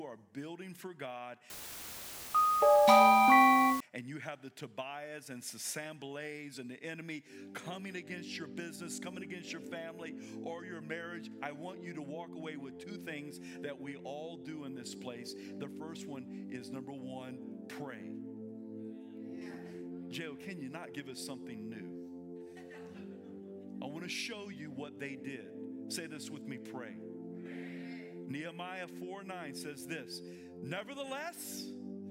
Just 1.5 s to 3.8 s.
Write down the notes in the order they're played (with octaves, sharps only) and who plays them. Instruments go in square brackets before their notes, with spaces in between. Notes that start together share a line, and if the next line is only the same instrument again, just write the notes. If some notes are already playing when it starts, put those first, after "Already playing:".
[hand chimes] D#6
A4 D5 G#5
[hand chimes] A3 B5 D#6 [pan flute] G5
[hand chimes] C4 C#6 B6